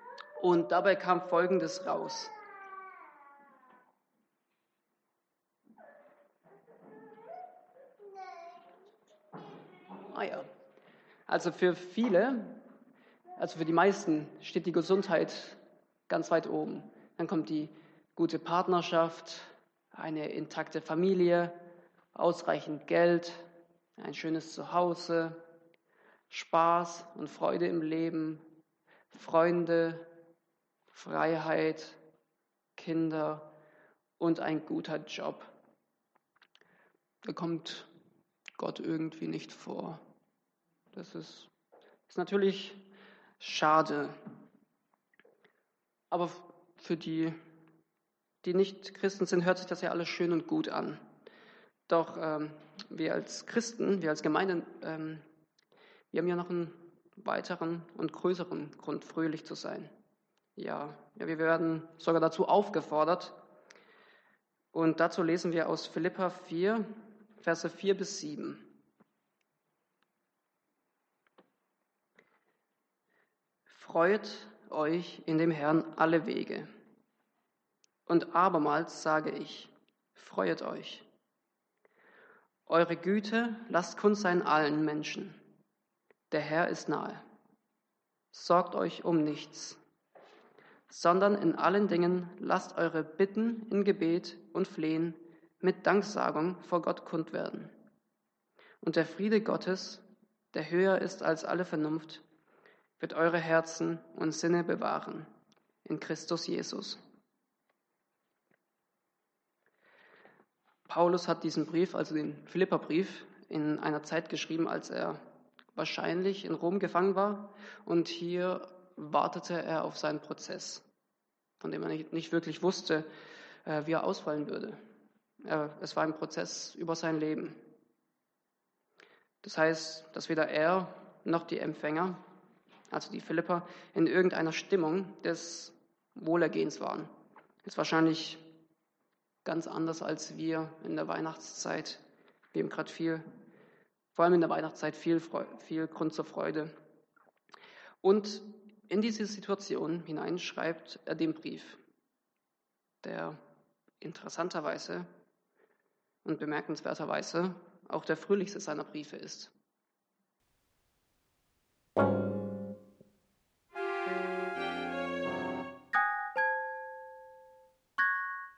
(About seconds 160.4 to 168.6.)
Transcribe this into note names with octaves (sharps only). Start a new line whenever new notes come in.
G#1 C#2 G#2 G3 C#4
F4 G4 F5 G#5
F#3
F2 D4 G4 G5
C#5
G2 C3 F#3
G5 G#5 D#6 F#6 G#6 A#6
C5 A5 G#6
C#6 F#6 G#6 A#6